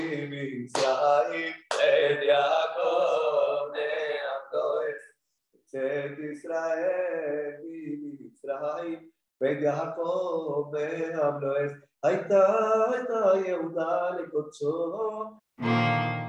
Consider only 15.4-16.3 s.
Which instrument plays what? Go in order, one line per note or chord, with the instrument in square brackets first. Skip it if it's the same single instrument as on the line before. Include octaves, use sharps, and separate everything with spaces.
[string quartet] A#2 D3 D#3 F3 A#3 D#4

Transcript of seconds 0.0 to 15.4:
Mitzrayim, et Yaakov Ne'atoes. Betzet Israel Mitzrayim, et Yaakov Ne'atoes. הייתה, הייתה יהודה לקודשו,